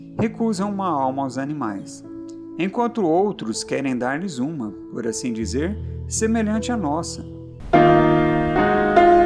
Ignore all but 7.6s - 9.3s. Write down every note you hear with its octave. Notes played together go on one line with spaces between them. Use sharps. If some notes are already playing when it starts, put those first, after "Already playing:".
D#3 A#3 D#4 F4
G#3 D#4 F#4
F4